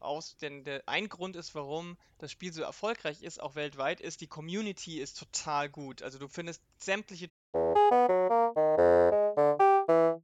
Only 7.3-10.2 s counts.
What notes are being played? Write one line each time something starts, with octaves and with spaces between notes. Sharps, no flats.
E2
G#4
B3
F#3
A#3
D#3
F2
G#3
D3
G4
E3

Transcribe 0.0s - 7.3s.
aus, denn der ein Grund ist, warum das Spiel so erfolgreich ist, auch weltweit, ist, die Community ist total gut. Also du findest sämtliche